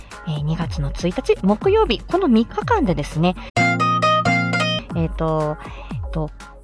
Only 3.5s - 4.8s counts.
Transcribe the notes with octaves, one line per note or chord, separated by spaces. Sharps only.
A#2 F3 C4 F5
D#5
D#5
A#2 F3 C4 F5
F5
D#5